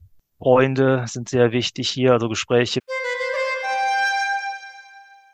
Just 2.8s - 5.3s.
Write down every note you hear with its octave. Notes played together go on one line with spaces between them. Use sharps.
C5
B4
C5
D5
C5
G5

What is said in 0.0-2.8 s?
Freunde sind sehr wichtig hier. Also Gespräche